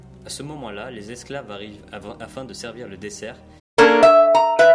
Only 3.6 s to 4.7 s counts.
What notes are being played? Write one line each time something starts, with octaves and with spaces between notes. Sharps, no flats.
A#3 C#4 D4 A4 A#4
E5
A#5
B4 E5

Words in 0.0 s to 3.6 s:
À ce moment-là, les esclaves arrivent av- afin de servir le dessert